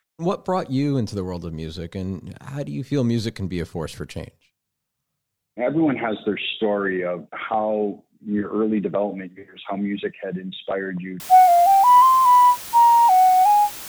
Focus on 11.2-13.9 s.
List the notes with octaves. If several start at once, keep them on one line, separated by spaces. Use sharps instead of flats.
F#5
F5
G5
B5
C6
B5
A#5
F#5
G#5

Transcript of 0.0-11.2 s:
What brought you into the world of music and how do you feel music can be a force for change? Everyone has their story of how your early development years, how music had inspired you